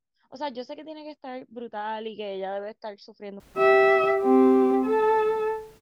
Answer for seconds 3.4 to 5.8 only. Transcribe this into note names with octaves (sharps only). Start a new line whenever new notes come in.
G4 E5
C4 G4
A4 A5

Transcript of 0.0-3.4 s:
O sea, yo sé que tiene que estar brutal y que ella debe estar sufriendo